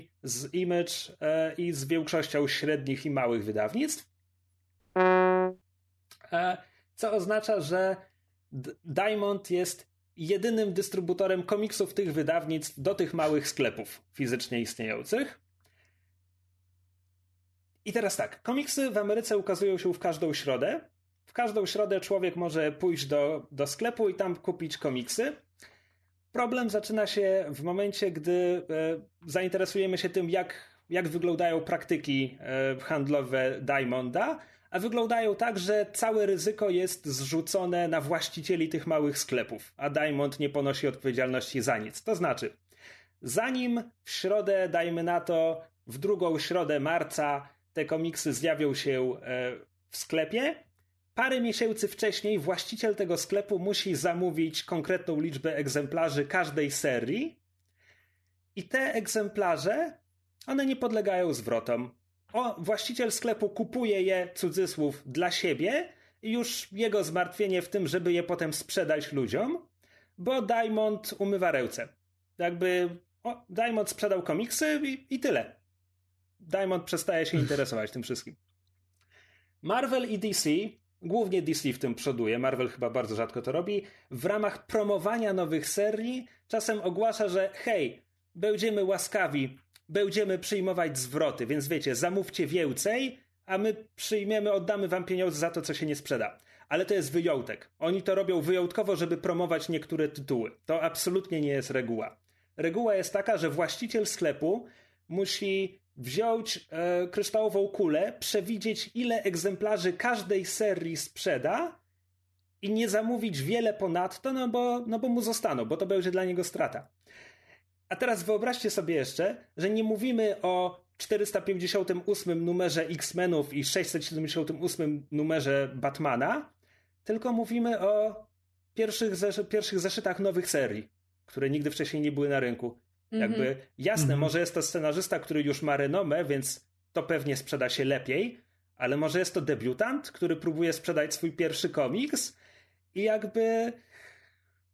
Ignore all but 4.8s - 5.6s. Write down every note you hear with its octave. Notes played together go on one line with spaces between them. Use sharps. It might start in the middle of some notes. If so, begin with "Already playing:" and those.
F#3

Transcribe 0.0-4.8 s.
z Image e, i z większością średnich i małych wydawnictw.